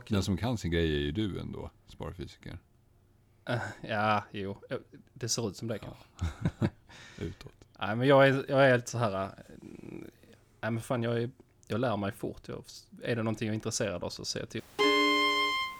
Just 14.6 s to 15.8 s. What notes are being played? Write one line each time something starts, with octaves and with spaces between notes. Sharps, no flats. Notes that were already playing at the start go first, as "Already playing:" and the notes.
D4 G#4 C6